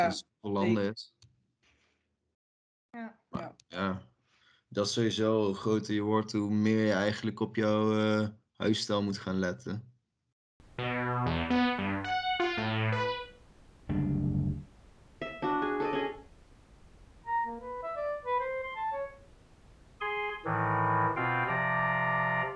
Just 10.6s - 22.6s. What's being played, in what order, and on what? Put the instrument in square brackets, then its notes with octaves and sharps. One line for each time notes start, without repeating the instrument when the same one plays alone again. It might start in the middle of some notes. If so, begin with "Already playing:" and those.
[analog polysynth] B2
E2
B3
G2
F#5
F4
A2
B4
[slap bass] F#1 D2 G3 D4
[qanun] E5
D4 F#4
G#4
A4 D5 D#5
C#4 G#4
[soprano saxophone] A#5
A#3
B4
E5
D5
B4
C5
C6
A5
C#5
[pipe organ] G#4 G#5 C6
A2 D#3 E3
B2 C4 F4 F5 G5
C3 F3 D5 A#5